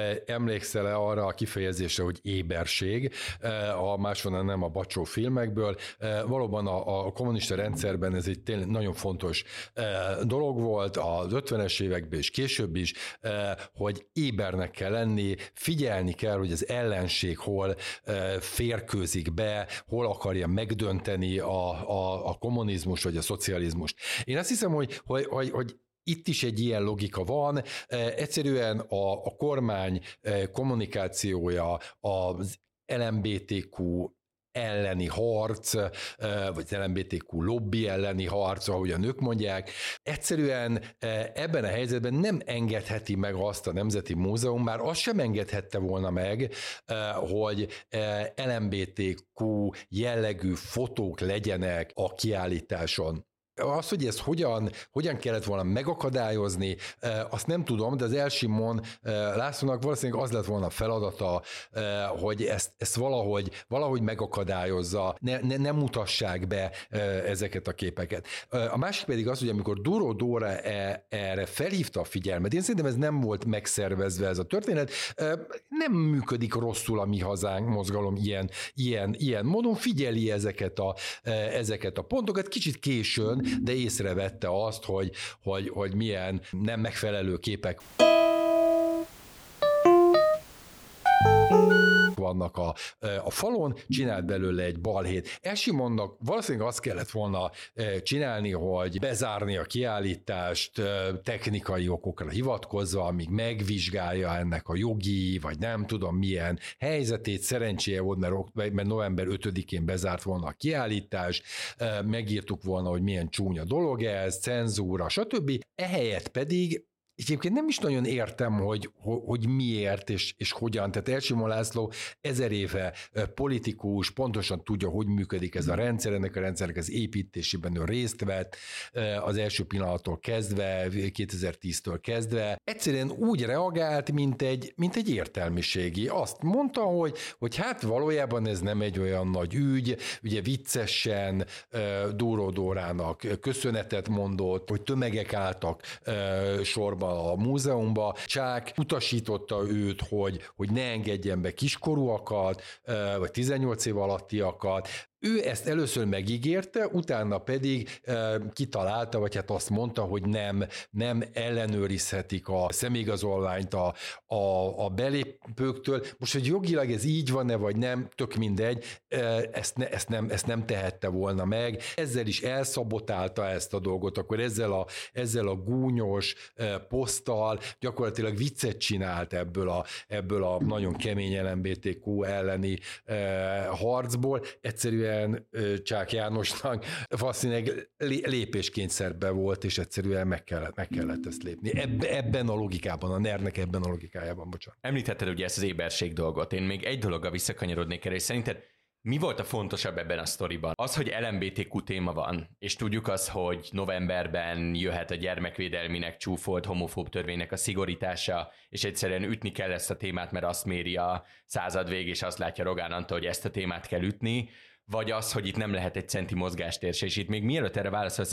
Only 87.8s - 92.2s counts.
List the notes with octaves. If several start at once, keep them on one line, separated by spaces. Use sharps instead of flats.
E4 D#5
D5
F4
D#5
F#5 G5
G#1 A4
F#3 G#4 A4
F#6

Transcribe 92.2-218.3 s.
vannak a, a falon, csinált belőle egy balhét. Esimonnak valószínűleg azt kellett volna csinálni, hogy bezárni a kiállítást technikai okokra hivatkozva, amíg megvizsgálja ennek a jogi, vagy nem tudom milyen helyzetét. Szerencséje volt, mert, mert november 5-én bezárt volna a kiállítás, megírtuk volna, hogy milyen csúnya dolog ez, cenzúra, stb. Ehelyett pedig Egyébként nem is nagyon értem, hogy, hogy miért és, és hogyan. Tehát Elsimon László ezer éve politikus, pontosan tudja, hogy működik ez a rendszer, ennek a rendszernek az építésében ő részt vett, az első pillanattól kezdve, 2010-től kezdve. Egyszerűen úgy reagált, mint egy, mint egy értelmiségi. Azt mondta, hogy, hogy hát valójában ez nem egy olyan nagy ügy, ugye viccesen Dóró Dórának köszönetet mondott, hogy tömegek álltak sorba a múzeumba, Csák utasította őt, hogy, hogy ne engedjen be kiskorúakat, vagy 18 év alattiakat, ő ezt először megígérte, utána pedig e, kitalálta, vagy hát azt mondta, hogy nem, nem ellenőrizhetik a személyigazolványt a, a, a belépőktől. Most, hogy jogilag ez így van-e, vagy nem, tök mindegy, e, ezt, ne, ezt, nem, ezt nem tehette volna meg. Ezzel is elszabotálta ezt a dolgot, akkor ezzel a, ezzel a gúnyos e, poszttal gyakorlatilag viccet csinált ebből a, ebből a nagyon kemény LMBTQ elleni e, harcból. Egyszerűen egyszerűen Csák Jánosnak valószínűleg lépéskényszerben volt, és egyszerűen meg kellett, meg kellett ezt lépni. ebben a logikában, a nernek ebben a logikájában, bocsánat. Említetted ugye ezt az éberség dolgot. Én még egy dologgal visszakanyarodnék erre, és szerinted Mi volt a fontosabb ebben a sztoriban? Az, hogy LMBTQ téma van, és tudjuk azt, hogy novemberben jöhet a gyermekvédelminek csúfolt homofób törvénynek a szigorítása, és egyszerűen ütni kell ezt a témát, mert azt méri a század vég, és azt látja Rogán Antal, hogy ezt a témát kell ütni, vagy az, hogy itt nem lehet egy centi mozgástér és itt még mielőtt erre válaszolsz,